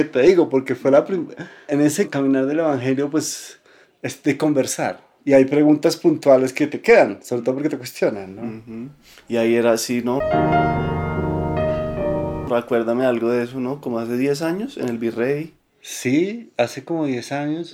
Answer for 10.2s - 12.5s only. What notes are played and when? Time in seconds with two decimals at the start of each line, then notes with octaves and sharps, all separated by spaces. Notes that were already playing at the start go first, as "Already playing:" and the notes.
Already playing: F1 D#5
10.31 D#2 D#3 F#3 F5
10.52 F5
10.72 F1
11.15 D#2 D#3 F#3
11.56 D#2 D#5
11.97 D#3 F#3 D5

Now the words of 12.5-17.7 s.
Recuérdame algo de eso, ¿no? Como hace 10 años, en el Virrey. Sí, hace como 10 años.